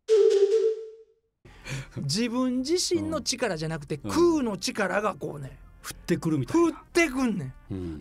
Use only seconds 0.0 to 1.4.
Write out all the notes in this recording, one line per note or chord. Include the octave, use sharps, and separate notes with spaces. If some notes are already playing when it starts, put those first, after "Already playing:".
A4
G4
A4
G4
A4